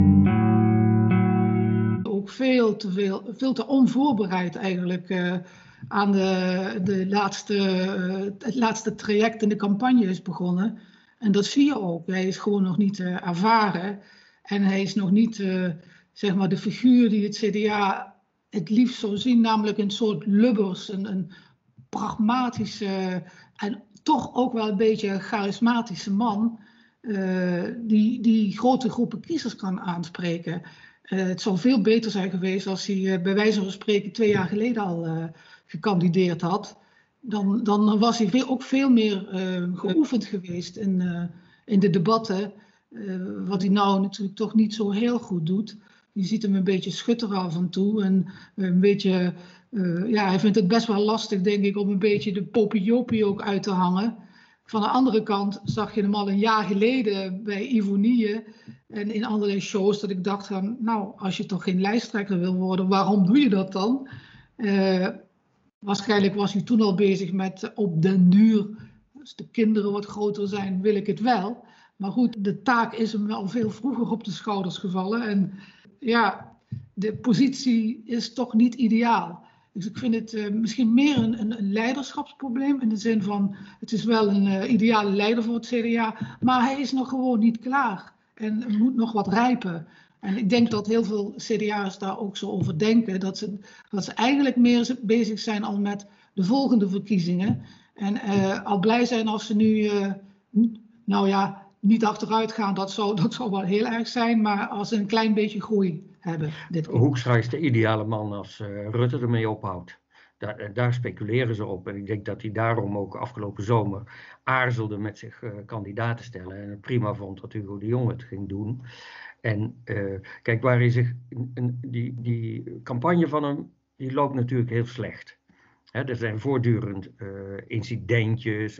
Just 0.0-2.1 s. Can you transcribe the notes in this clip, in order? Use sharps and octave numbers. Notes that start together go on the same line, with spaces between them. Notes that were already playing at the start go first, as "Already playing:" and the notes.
Already playing: F#2 D3 G3
A2 F#3
A2 F#3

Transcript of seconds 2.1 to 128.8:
ook veel te, veel, veel te onvoorbereid eigenlijk aan de, de laatste, het laatste traject in de campagne is begonnen. En dat zie je ook. Hij is gewoon nog niet ervaren. En hij is nog niet zeg maar de figuur die het CDA het liefst zou zien, namelijk een soort lubbers, een, een pragmatische en toch ook wel een beetje charismatische man. Uh, die, die grote groepen kiezers kan aanspreken. het zou veel beter zijn geweest als hij bij wijze van spreken twee jaar geleden al gekandideerd had. Dan, dan was hij veel, ook veel meer geoefend geweest in, in de debatten. wat hij nou natuurlijk toch niet zo heel goed doet. Je ziet hem een beetje schutter af en toe. En een beetje, uh, ja, hij vindt het best wel lastig, denk ik, om een beetje de popiopie ook uit te hangen. Van de andere kant zag je hem al een jaar geleden bij Ivonie en in allerlei shows dat ik dacht van, nou, als je toch geen lijsttrekker wil worden, waarom doe je dat dan? Waarschijnlijk was hij toen al bezig met op den duur, als de kinderen wat groter zijn, wil ik het wel. Maar goed, de taak is hem wel veel vroeger op de schouders gevallen. En ja, de positie is toch niet ideaal. Dus ik vind het uh, misschien meer een, een, leiderschapsprobleem. In de zin van, het is wel een uh, ideale leider voor het CDA. Maar hij is nog gewoon niet klaar. En moet nog wat rijpen. En ik denk dat heel veel CDA's daar ook zo over denken. Dat ze, dat ze eigenlijk meer bezig zijn al met de volgende verkiezingen. En uh, al blij zijn als ze nu, nou ja, niet achteruit gaan, dat zou, dat zou wel heel erg zijn. Maar als een klein beetje groei hebben. Dit Hoekstra is de ideale man als uh, Rutte ermee ophoudt. Daar, eh, daar, speculeren ze op. En ik denk dat hij daarom ook afgelopen zomer aarzelde met zich uh, kandidaat te stellen. En het prima vond dat Hugo de Jong het ging doen. En kijk, waar hij zich. Die, die campagne van hem. Die loopt natuurlijk heel slecht er zijn voortdurend uh, incidentjes.